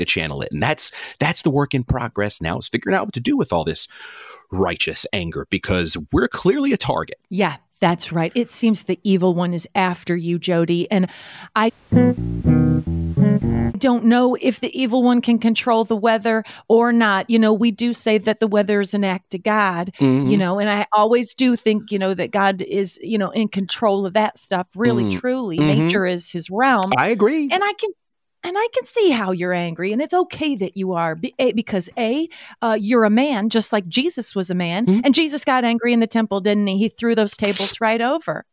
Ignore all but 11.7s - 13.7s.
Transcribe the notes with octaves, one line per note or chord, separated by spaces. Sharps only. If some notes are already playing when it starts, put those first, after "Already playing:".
A2 F3 A3 B3
A#1
E2 B2 D#3 B3
E2
C#3 F#3 G#3
F#1 A#2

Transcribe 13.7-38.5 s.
don't know if the evil one can control the weather or not. You know, we do say that the weather is an act of God, you know, and I always do think, you know, that God is, you know, in control of that stuff. Really, Mm. truly. Mhm. Nature is his realm. I agree. and I can. And I can see how you're angry, and it's okay that you are because a uh, you're a man, just like Jesus was a man, Mhm. and Jesus got angry in the temple, didn't he? He threw those tables right over.